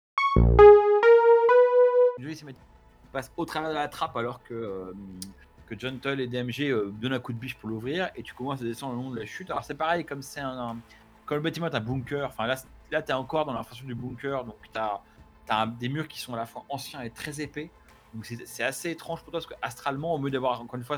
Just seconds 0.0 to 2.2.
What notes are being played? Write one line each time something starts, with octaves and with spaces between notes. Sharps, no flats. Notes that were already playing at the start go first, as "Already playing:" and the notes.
C#6
A#1
G#4
A#4
B4